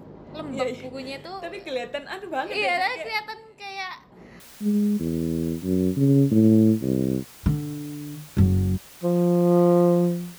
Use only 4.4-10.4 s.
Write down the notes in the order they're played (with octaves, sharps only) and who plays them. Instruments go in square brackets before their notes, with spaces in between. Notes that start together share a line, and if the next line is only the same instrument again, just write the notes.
[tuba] G#3
E2
F#2
C#3
A2
C2
[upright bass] D3
F#1 F#3
[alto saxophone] F3